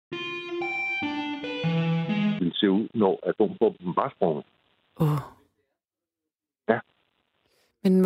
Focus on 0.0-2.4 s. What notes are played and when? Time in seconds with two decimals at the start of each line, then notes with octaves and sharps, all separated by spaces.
0.13 F4
0.62 G5
1.03 D4
1.44 B4
1.64 E3
2.09 G#3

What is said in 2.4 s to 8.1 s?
ville se ud, når atombomben var sprunget. Oh. Ja. Men